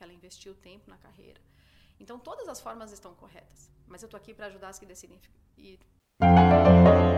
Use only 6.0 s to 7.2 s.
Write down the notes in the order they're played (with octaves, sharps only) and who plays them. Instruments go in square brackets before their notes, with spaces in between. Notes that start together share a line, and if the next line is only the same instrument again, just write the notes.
[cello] F2 [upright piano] F5 G5
[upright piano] F#5 G#5
D5 E5
[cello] F2 [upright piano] C5 D5
[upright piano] C#5 D#5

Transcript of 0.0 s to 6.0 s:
ela investiu tempo na carreira. Então, todas as formas estão corretas. Mas eu estou aqui para ajudar as que decidem ir